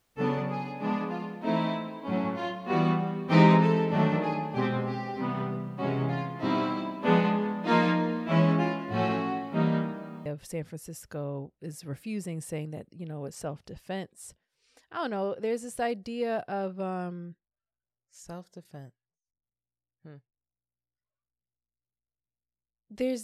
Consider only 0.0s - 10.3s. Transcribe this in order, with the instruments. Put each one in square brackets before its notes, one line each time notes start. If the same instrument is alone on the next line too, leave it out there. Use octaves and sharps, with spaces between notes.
[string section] C#3 F#3 B3 D4 A4
G#4
F3 G#3 B3 D4
F4
E3 A3 C4 D#4 E4
A2 F#3 A3 C#4
F4
E3 G3 B3 F#4
E3 G#3 C4 D#4 G4
A4
D#3 F#3 A3 D4
G#4
B2 G#3 C4 G4
G4
C3 E3 G3 B3
C3 E3 G#3 C#4 F#4
F4
B2 G3 C4 D#4 E4
F3 G#3 B3 D4
F3 A#3 D#4 F4
E3 G#3 C#4 E4
F4
A2 F3 A3 C#4 F#4
E3 G3 A#3 D#4